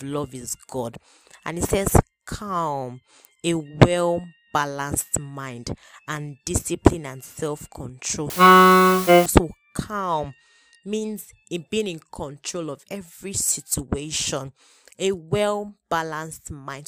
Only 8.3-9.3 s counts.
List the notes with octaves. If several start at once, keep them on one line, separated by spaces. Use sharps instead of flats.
F#3
F3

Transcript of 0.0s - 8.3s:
Love is God. And it says, calm, a well balanced mind, and discipline and self control.